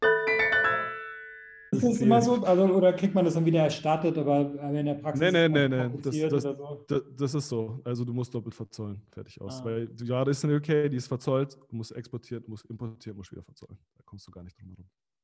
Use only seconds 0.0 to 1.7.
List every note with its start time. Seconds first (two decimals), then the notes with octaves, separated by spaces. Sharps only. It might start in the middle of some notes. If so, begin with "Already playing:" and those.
0.02 A4 C#5 E5 B5 F#6 A6
0.27 B6 D7
0.39 A6 C#7
0.52 F#6 A6
0.64 E6 G#6